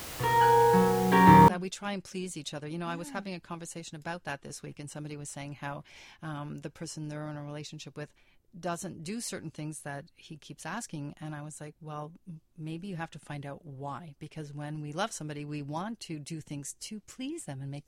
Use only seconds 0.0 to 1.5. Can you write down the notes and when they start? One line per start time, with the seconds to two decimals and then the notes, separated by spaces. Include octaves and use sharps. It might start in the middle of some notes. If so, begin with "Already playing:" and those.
0.19 B2 A#4
0.40 G#5 F#6
0.73 F#3
1.12 C#4 G4 A#4
1.26 D#2 A#2